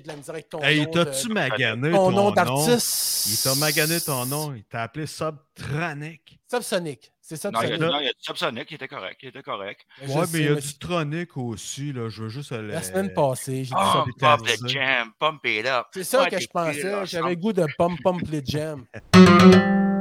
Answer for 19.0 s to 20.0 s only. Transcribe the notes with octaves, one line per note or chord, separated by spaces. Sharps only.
F#3
F3
F#3
G3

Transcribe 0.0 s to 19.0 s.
de la misère avec ton Hey, nom. t'as-tu de- magané ton ton, nom nom? d'artiste? Il t'a magané ton nom. Il t'a appelé Subtronic. Subsonic. C'est Non, il y a, non, il y a du Subsonic qui était correct. Qui était correct. Ouais, sais, mais il y a mais du Tronic aussi, là. Je veux juste aller. La semaine passée, j'ai dit ça. pump the jam, pump it up. C'est ça Ouais, que je pensais. J'avais le goût de pump pump les jam.